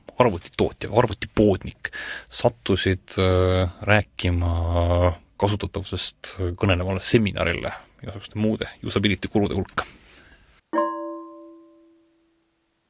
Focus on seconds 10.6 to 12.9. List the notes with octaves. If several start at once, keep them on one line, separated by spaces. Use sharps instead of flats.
E4 D5 C6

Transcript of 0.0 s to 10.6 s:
arvutitootja, arvutipoodnik, sattusid rääkima kasutatavusest kõnelevale seminarile igasuguste muude usability kulude hulka?